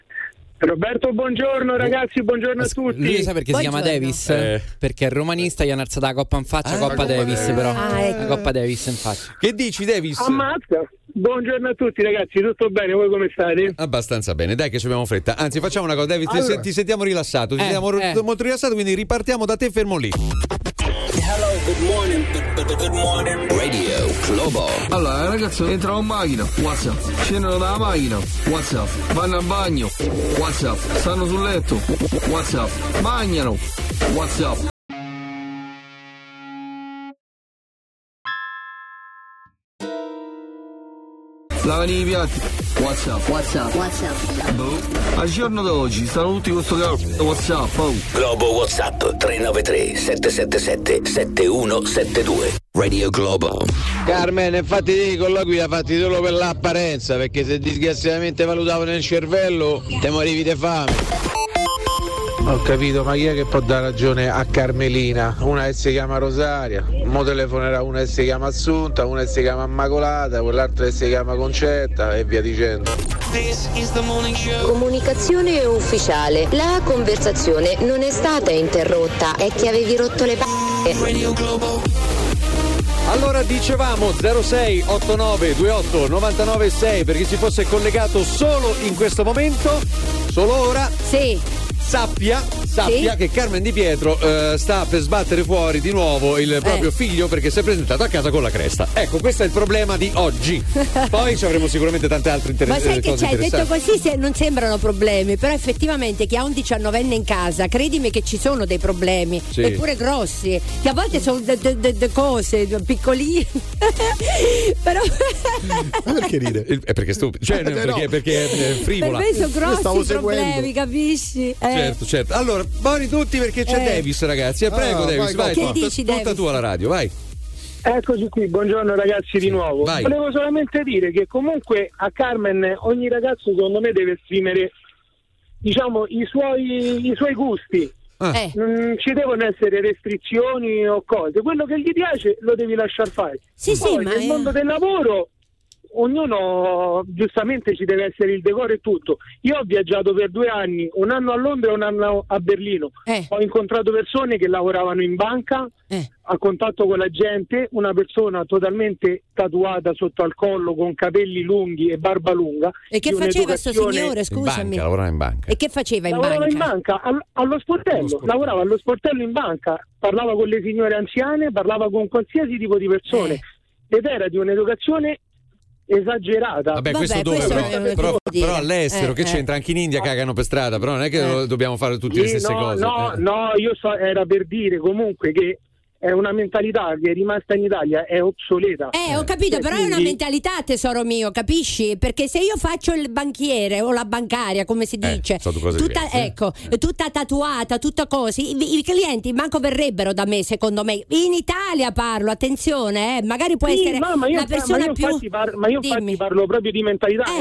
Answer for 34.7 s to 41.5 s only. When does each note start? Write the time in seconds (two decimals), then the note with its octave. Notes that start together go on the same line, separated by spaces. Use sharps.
34.90 C#4 F5
38.25 C6 E6 G#6 A6
39.80 D#4 E4 A#4 B4 E5 F5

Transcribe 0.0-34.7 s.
Roberto, buongiorno ragazzi, buongiorno a tutti. Lui sai perché si chiama Buongiorno. Davis? Eh. Perché è romanista, gli hanno alzato la coppa in faccia, Ah, Coppa Davis, Davis. però. Ah, ecco. La Coppa Davis in faccia. Che dici Davis? Ammazza. Buongiorno a tutti ragazzi, tutto bene? Voi come state? Abbastanza bene, dai che ci abbiamo fretta. Anzi, facciamo una cosa, David, ti- Allora. ti sentiamo rilassato, ti Eh, sentiamo eh. molto rilassato, quindi ripartiamo da te fermo lì. Radio Globo. Allora, il ragazzo entrano in macchina, WhatsApp. Scendono dalla macchina, WhatsApp. Vanno al bagno, WhatsApp. Stanno sul letto, WhatsApp. Mangiano, WhatsApp.